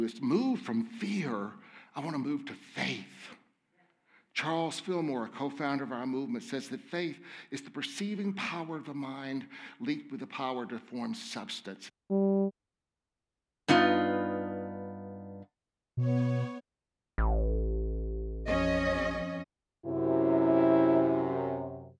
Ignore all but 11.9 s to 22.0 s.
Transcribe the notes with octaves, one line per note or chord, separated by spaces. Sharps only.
G3
G2 B3 D#4 F4
B2 B3 C#5
A1
F2 C#4 D#5
F#2 C3 E4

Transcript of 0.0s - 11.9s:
is move from fear, I want to move to faith. Charles Fillmore, a co founder of our movement, says that faith is the perceiving power of the mind linked with the power to form substance.